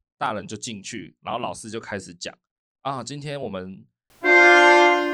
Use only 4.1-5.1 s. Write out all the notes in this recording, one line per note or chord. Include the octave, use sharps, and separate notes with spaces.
D4 F4 C5